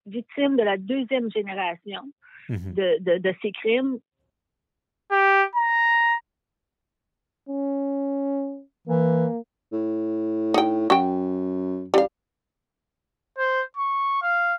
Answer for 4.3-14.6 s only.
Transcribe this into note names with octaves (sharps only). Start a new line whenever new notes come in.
G4
A#5
C#4
E3 A#3
A2
D#4 G5
F#2 F#4 G5
A1 G3 F5
C5
C#6
F5